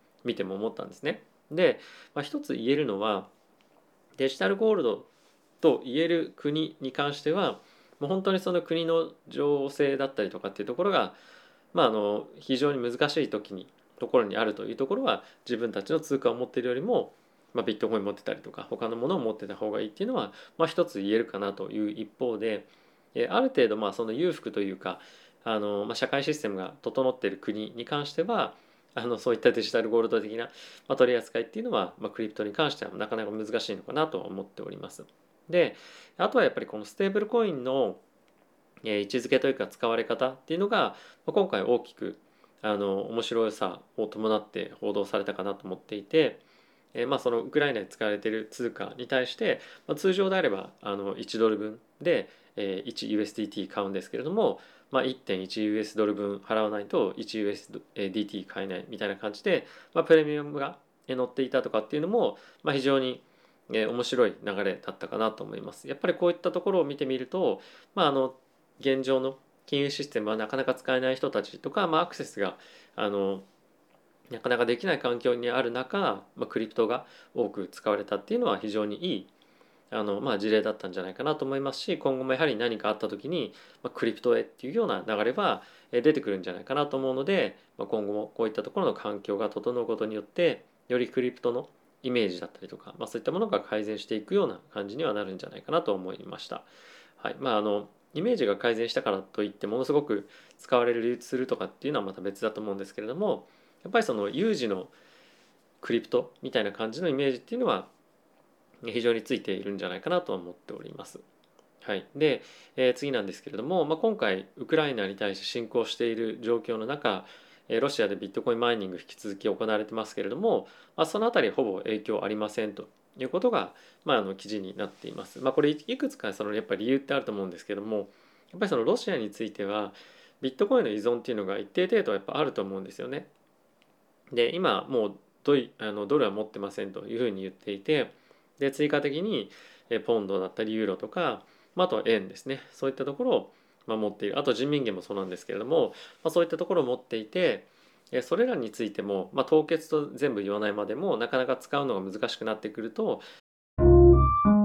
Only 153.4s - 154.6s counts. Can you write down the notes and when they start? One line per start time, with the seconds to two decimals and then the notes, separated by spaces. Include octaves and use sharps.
153.78 C2 G#2 F4
154.13 D6
154.45 G#3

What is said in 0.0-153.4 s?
見ても思ったんですね。で、まあ、一つ言えるのはデジタルゴールドと言える国に関してはもう本当にその国の情勢だったりとかっていうところが、まあ、あの非常に難しい時にところにあるというところは自分たちの通貨を持っているよりも、まあ、ビットコイン持ってたりとか他のものを持ってた方がいいっていうのは、まあ、一つ言えるかなという一方でえある程度まあその裕福というかあの、まあ、社会システムが整っている国に関してはあのそういったデジタルゴールド的な、まあ、取り扱いっていうのは、まあ、クリプトに関してはなかなか難しいのかなと思っております。であとはやっぱりこのステーブルコインの位置づけというか使われ方っていうのが今回大きくあの面白さを伴って報道されたかなと思っていて、えまあ、そのウクライナで使われている通貨に対して、まあ、通常であればあの1ドル分で、え 1USDT 買うんですけれども、まあ、1.1US ドル分払わないと 1USDT 買えないみたいな感じで、まあ、プレミアムが乗っていたとかっていうのも、まあ、非常に 面白い流れだったかなと思います。やっぱりこういったところを見てみると、まあ、あの現状の金融システムはなかなか使えない人たちとか、まあ、アクセスがあのなかなかできない環境にある中、まあ、クリプトが多く使われたっていうのは非常にいいあの、まあ、事例だったんじゃないかなと思いますし今後もやはり何かあった時に、まあ、クリプトへっていうような流れは出てくるんじゃないかなと思うので、まあ、今後もこういったところの環境が整うことによってよりクリプトのイメージだったりとか、まあ、そういったものが改善していくような感じにはなるんじゃないかなと思いました。はいまあ、あのイメージが改善したからといってものすごく使われる流通するとかっていうのはまた別だと思うんですけれどもやっぱりその有事のクリプトみたいな感じのイメージっていうのは非常についているんじゃないかなとは思っております。はい、で、えー、次なんですけれども、まあ、今回ウクライナに対して侵攻している状況の中ロシアでビットコインマイニング引き続き行われてますけれども、まあ、そのあたりほぼ影響ありませんということが、まあ、あの記事になっています。まあ、これいくつかそのやっぱり理由ってあると思うんですけどもやっぱりそのロシアについてはビットコインの依存っていうのが一定程度やっぱあると思うんですよね。で今もうドイあのドルは持ってませんというふうに言っていてで追加的にポンドだったりユーロとか、まあ、あとは円ですねそういったところを持っているあと人民元もそうなんですけれども、まあ、そういったところを持っていてそれらについても、まあ、凍結と全部言わないまでもなかなか使うのが難しくなってくると